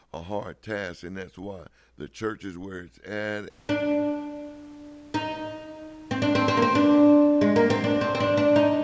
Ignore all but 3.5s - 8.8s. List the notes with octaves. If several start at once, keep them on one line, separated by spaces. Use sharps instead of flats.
D4
D#4
C4
D4
C4
C4
A#3
C4
D4
G#3
A#3
C4
D4
C4
C4
D4
D4
D#4